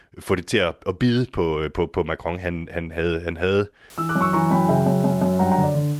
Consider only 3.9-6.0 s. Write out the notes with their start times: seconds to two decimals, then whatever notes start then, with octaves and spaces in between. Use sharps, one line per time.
3.98 E3 E6
4.09 D6 F#6
4.15 F#2
4.21 C#6 E6
4.33 E3 A#5 C#6
4.51 F#2 G5 B5
4.68 C#3 E5 G5
4.86 F#2
5.04 F#2
5.22 F#2
5.39 G2 F#5 A#5
5.46 G5
5.51 F#5 A#5
5.57 D3
5.63 D5
5.75 D3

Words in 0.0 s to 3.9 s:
få det til at, at bide på, øh, på, på Macron. Han, han havde, han havde